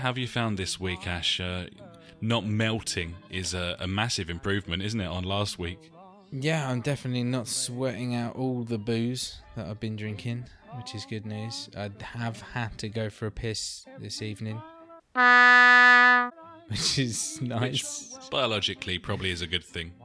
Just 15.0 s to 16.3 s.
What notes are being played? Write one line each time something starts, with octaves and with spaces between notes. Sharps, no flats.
B3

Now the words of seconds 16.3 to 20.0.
which is Which nice. biologically probably is a good thing.